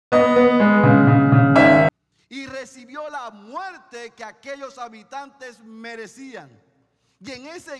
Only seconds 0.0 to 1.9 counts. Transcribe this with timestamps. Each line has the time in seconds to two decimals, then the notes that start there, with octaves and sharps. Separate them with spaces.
0.12 B3 D#5
0.36 B3
0.60 G#3
0.83 C#3
1.07 C#3
1.32 C#3
1.55 G#1 E5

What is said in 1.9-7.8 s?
Y recibió la muerte que aquellos habitantes merecían. Y en ese